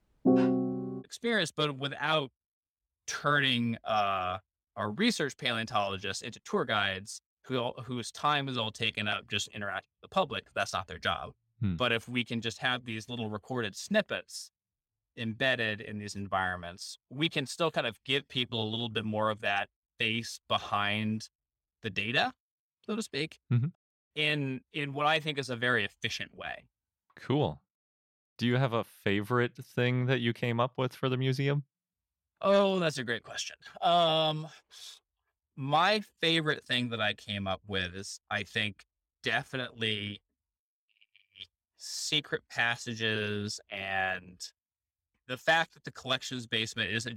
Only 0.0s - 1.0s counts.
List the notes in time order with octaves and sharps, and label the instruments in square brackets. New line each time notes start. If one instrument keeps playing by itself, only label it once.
[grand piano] C3 G3 C4 F#4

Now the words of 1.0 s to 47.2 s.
experience, but without turning uh, our research paleontologists into tour guides who, whose time is all taken up just interacting with the public. That's not their job. Hmm. But if we can just have these little recorded snippets embedded in these environments, we can still kind of give people a little bit more of that face behind the data, so to speak, Mhm. in in what I think is a very efficient way. Cool. Do you have a favorite thing that you came up with for the museum? Oh, that's a great question. Um, my favorite thing that I came up with is, I think, definitely secret passages and the fact that the collections basement isn't